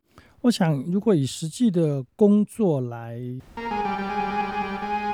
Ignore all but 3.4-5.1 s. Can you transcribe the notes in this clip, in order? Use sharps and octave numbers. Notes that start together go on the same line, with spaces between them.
A#3
G#3
G3
G3
G#3
G3
G#3
G3
G#3
G3
G#3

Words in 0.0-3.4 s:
我想，如果以实际的工作来